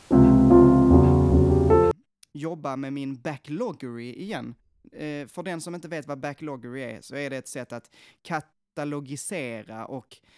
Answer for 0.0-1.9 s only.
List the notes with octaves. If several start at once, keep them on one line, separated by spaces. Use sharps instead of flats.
C#2 C3 F3
C#2 C3 F3 F4
E2 C#3 F#3
E2 C#3 F#3
G4
F3 A4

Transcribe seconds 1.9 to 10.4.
jobba med min backloggery igen. Eh, för den som inte vet vad backloggery är, så är det ett sätt att katalogisera och